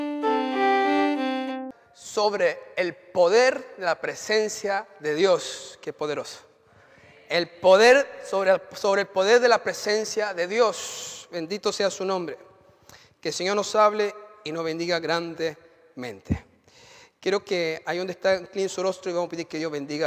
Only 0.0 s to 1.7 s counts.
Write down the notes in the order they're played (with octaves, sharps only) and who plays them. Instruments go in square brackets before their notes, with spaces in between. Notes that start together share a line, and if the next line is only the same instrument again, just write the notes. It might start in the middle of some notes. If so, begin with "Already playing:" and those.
Already playing: [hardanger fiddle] D4
[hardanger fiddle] C4 [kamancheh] A4
[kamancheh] G4
[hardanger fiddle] D4
C4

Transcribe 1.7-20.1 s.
sobre el poder de la presencia de Dios. Qué poderoso. El poder sobre, el poder de la presencia de Dios. Bendito sea su nombre. Que el Señor nos hable y nos bendiga grandemente. Quiero que ahí donde está incline su rostro y vamos a pedir que Dios bendiga